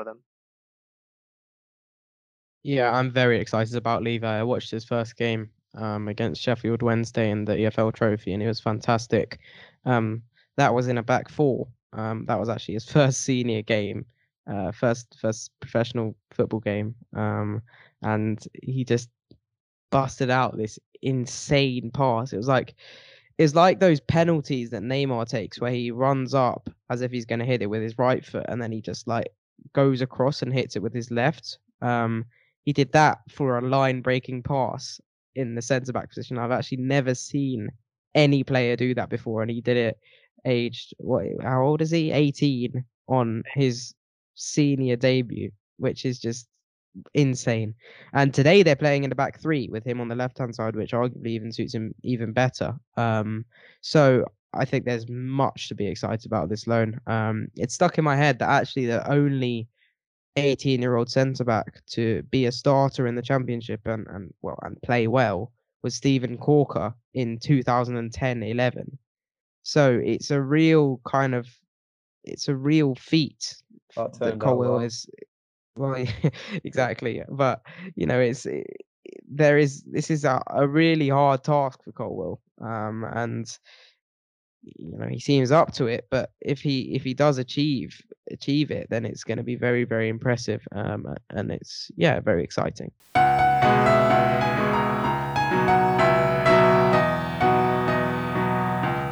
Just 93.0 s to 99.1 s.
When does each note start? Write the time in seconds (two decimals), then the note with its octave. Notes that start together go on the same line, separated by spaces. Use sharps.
93.15 C#2 F#5
93.39 F#5
93.62 B2 G#3 F#5
93.86 E5
94.10 C#2 F#5
94.41 G#5
94.57 B2 G#3
94.73 A#5
95.04 C#2 A#5
95.36 G#5
95.51 B2 F#3
95.68 F#5
95.98 C#2 E5
96.46 B2 F#3 E5
96.93 E2 D#5
97.41 B2 F#3 F#5
97.88 E2 D#5
98.35 B2 F#3
98.83 C#2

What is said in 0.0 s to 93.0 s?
with him. Yeah, I'm very excited about Levi. I watched his first game um, against Sheffield Wednesday in the EFL Trophy, and he was fantastic. Um, that was in a back four. Um, that was actually his first senior game uh, first first professional football game, um, and he just busted out this insane pass. It was like it's like those penalties that Neymar takes, where he runs up as if he's going to hit it with his right foot, and then he just like goes across and hits it with his left. Um, he did that for a line breaking pass in the centre back position. I've actually never seen any player do that before, and he did it aged what? How old is he? 18 on his senior debut, which is just insane. And today they're playing in the back three with him on the left hand side, which arguably even suits him even better. Um, so I think there's much to be excited about this loan. Um, it's stuck in my head that actually the only 18 year old centre back to be a starter in the championship and, and well and play well was Steven Caulker in 2010 11. So it's a real kind of it's a real feat that Colwill well. is. Well, exactly, but you know, it's it, there is this is a, a really hard task for Colwill, um, and you know he seems up to it. But if he if he does achieve achieve it, then it's going to be very very impressive, um, and it's yeah very exciting